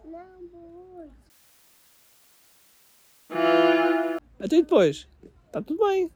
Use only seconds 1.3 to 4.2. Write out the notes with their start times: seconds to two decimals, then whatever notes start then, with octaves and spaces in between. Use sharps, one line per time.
3.32 E3 F4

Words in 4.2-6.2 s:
Até depois. Está tudo bem.